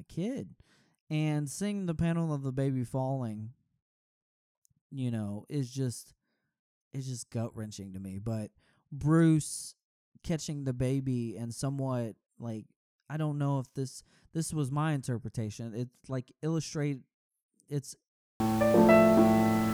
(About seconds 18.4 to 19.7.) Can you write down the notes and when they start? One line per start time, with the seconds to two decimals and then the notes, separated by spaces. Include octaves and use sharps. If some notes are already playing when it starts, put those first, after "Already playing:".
Already playing: A2
18.61 D5
18.74 F3 A3
18.89 E5
19.17 A2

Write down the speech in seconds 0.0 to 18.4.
kid. And seeing the panel of the baby falling, you know, is just. It's just gut wrenching to me. But Bruce catching the baby and somewhat like I don't know if this this was my interpretation. It's like illustrate it's